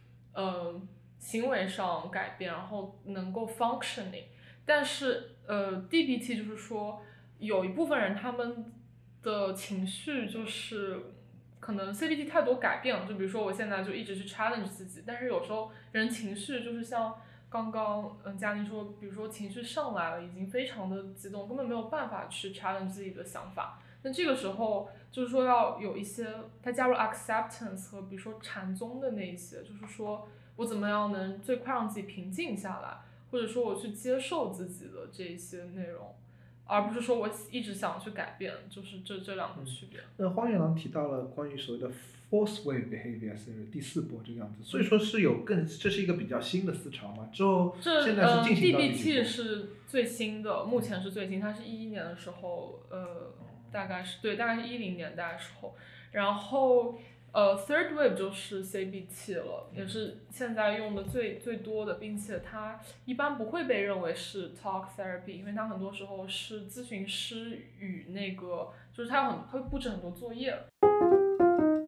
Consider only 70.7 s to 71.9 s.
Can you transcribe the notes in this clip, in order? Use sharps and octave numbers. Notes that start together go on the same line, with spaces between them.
G#4
F4
G4
F4
D#4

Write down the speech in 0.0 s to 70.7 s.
嗯行为上改变，然后能够 functioning，但是呃 DBT 就是说 有一部分人他们。的情绪就是 可能 CBT 太多改变了，就比如说我现在就一直去 challenge 自己，但是有时候人情绪就是像 刚刚嗯嘉宁说，比如说情绪上来了，已经非常的激动，根本没有办法去 challenge 自己的想法。那这个时候就是说要有一些 他加入 acceptance 和比如说禅宗的那一些，就是说我怎么样能最快让自己平静下来，或者说我去接受自己的这一些内容。而不是说我一直想去改变，就是这这两个区别。那荒原狼提到了关于所谓的 fourth wave behavior theory 第四波这个样子，所以说是有更这是一个比较新的思潮嘛？之后现在是进行到第 DBT 是最新的，目前是最新，它是一一年的时候，呃，大概是对，大概是一零年代的时候，然后。呃，third wave 就是 CBT 了，也是现在用的最最多的，并且它一般不会被认为是 talk therapy，因为它很多时候是咨询师与那个，就是他有很会布置很多作业，